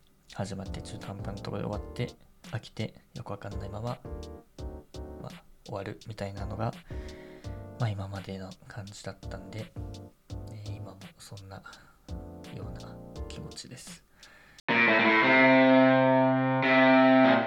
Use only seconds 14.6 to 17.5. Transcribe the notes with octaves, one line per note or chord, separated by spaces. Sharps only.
A#2
A2
A#2
A2
C3
C3
A#2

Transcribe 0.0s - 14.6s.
始まって中途半端なとこで終わって飽きてよくわかんないまま、まあ、終わるみたいなのが、まあ、今までの感じだったんで、えー今もそんなような気持ちです。